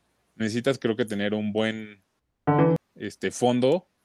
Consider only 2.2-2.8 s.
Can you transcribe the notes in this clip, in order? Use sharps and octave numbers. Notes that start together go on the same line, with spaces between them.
D3
E3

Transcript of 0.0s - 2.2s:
necesitas creo que tener un buen